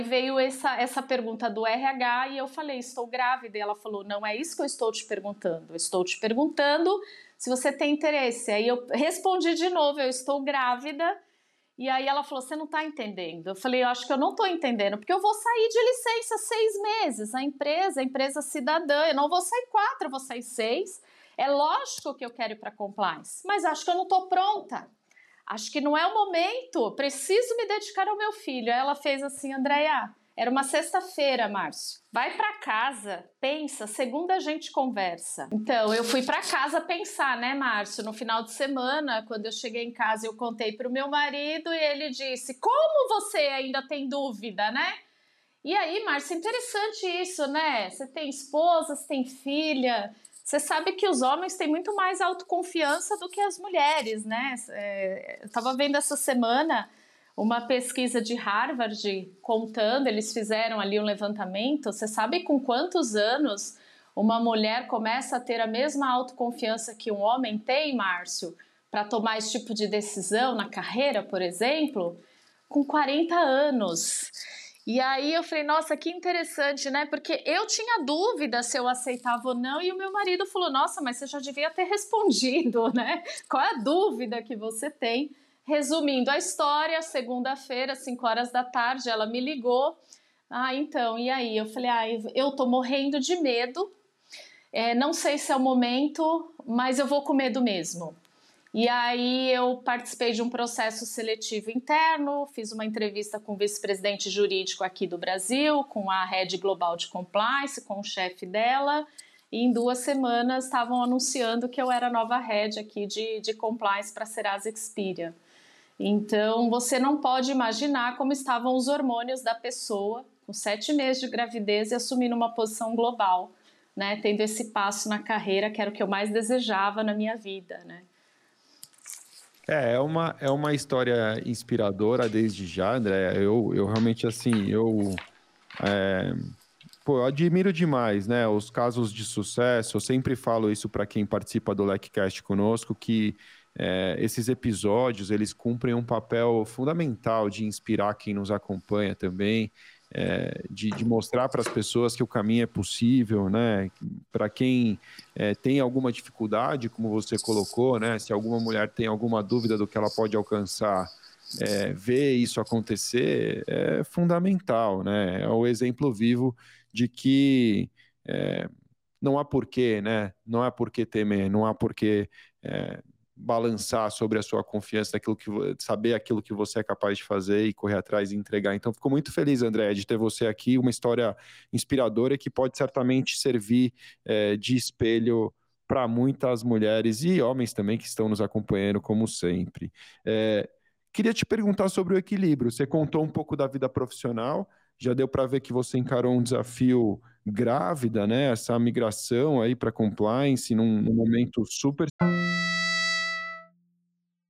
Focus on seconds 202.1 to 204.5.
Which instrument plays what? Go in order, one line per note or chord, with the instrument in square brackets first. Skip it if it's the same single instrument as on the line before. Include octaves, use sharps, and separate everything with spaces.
[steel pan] F3 [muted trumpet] E5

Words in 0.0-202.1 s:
veio essa, essa pergunta do RH e eu falei, estou grávida. E ela falou, não é isso que eu estou te perguntando. Eu estou te perguntando se você tem interesse. Aí eu respondi de novo, eu estou grávida. E aí ela falou, você não está entendendo. Eu falei, eu acho que eu não estou entendendo, porque eu vou sair de licença seis meses. A empresa, a empresa cidadã, eu não vou sair quatro, eu vou sair seis. É lógico que eu quero ir para compliance, mas acho que eu não estou pronta acho que não é o momento, preciso me dedicar ao meu filho. Ela fez assim, Andréia, era uma sexta-feira, Márcio. Vai para casa, pensa, segunda a gente conversa. Então, eu fui para casa pensar, né, Márcio? No final de semana, quando eu cheguei em casa, eu contei pro meu marido e ele disse: "Como você ainda tem dúvida, né?" E aí, Márcio, interessante isso, né? Você tem esposa, você tem filha, você sabe que os homens têm muito mais autoconfiança do que as mulheres, né? É, eu estava vendo essa semana uma pesquisa de Harvard contando, eles fizeram ali um levantamento. Você sabe com quantos anos uma mulher começa a ter a mesma autoconfiança que um homem tem, Márcio, para tomar esse tipo de decisão na carreira, por exemplo? Com 40 anos. E aí eu falei, nossa, que interessante, né? Porque eu tinha dúvida se eu aceitava ou não, e o meu marido falou, nossa, mas você já devia ter respondido, né? Qual é a dúvida que você tem? Resumindo a história, segunda-feira, 5 horas da tarde, ela me ligou. Ah, então, e aí? Eu falei, ah, eu tô morrendo de medo. É, não sei se é o momento, mas eu vou com medo mesmo. E aí eu participei de um processo seletivo interno, fiz uma entrevista com o vice-presidente jurídico aqui do Brasil, com a Rede Global de Compliance, com o chefe dela. e em duas semanas estavam anunciando que eu era nova head aqui de, de compliance para Serasa Experian. Então, você não pode imaginar como estavam os hormônios da pessoa com sete meses de gravidez e assumindo uma posição global, né? Tendo esse passo na carreira que era o que eu mais desejava na minha vida, né? É, é uma, é uma história inspiradora desde já, André. Eu, eu realmente, assim, eu... É, pô, eu admiro demais, né, os casos de sucesso. Eu sempre falo isso para quem participa do LecCast conosco, que é, esses episódios eles cumprem um papel fundamental de inspirar quem nos acompanha também, é, de, de, mostrar para as pessoas que o caminho é possível, né? Para quem é, tem alguma dificuldade, como você colocou, né? Se alguma mulher tem alguma dúvida do que ela pode alcançar, é, ver isso acontecer é fundamental, né? É o exemplo vivo de que é, não há porquê, né? Não há porquê temer, não há porquê é, balançar sobre a sua confiança que saber aquilo que você é capaz de fazer e correr atrás e entregar. Então, fico muito feliz, André, de ter você aqui, uma história inspiradora que pode certamente servir é, de espelho para muitas mulheres e homens também que estão nos acompanhando, como sempre. É, queria te perguntar sobre o equilíbrio. Você contou um pouco da vida profissional, já deu para ver que você encarou um desafio grávida, né? Essa migração aí para compliance num, num, momento super